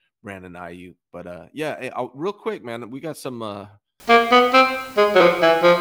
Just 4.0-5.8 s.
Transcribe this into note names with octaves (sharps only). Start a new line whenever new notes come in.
A#3
B3
C4
G#3
F#3
F3
E3
F3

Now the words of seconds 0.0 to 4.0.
Brandon Aiyuk. But uh, yeah, real quick, man, we got some uh,